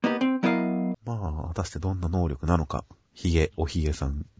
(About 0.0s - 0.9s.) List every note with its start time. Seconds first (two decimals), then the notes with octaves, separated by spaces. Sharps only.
0.04 A#3 B3 D#4 G4
0.21 C4
0.43 F#3 B3 E4 A#4 D#5 F5